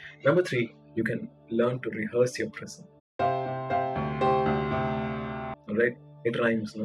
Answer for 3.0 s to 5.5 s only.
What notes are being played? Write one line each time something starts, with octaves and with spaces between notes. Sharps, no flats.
C3 C5 F5
C3
C3 C5 F5
D2
C3 G4 C5
D2
C3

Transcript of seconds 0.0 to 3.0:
Number three, you can learn to rehearse your prison.